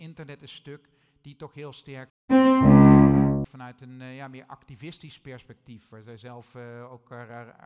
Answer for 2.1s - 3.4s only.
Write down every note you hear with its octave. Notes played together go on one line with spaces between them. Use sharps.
C4
C#2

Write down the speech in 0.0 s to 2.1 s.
Internet is Stuk die toch heel sterk